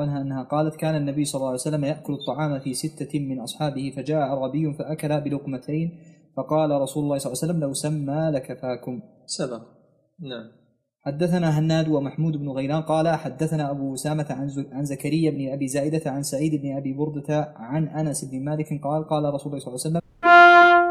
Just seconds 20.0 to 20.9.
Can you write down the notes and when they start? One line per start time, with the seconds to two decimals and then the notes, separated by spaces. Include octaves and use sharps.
20.25 F4